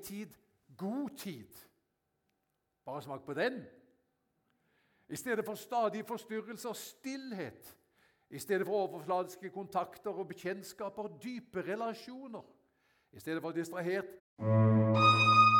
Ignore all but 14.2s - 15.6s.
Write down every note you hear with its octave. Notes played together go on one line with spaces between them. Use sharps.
A2
D#6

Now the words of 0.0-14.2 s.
tid God tid. Bare smak på den. I stedet for stadige forstyrrelser, stillhet. I stedet for overfladiske kontakter og bekjentskaper, dype relasjoner. I stedet for distrahert,